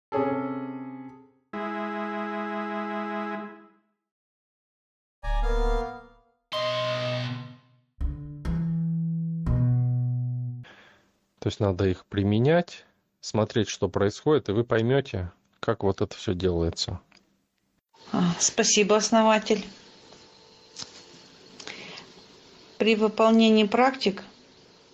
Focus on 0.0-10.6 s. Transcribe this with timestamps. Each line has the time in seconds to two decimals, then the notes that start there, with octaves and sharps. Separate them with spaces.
0.12 C3 C#4 G#4 A4
1.53 G#3 E4
5.23 D1 D5 G#5 A#5
5.43 A#3 B3 F5
6.53 B2 D#5 C6
8.01 D3
8.45 E3
9.46 B2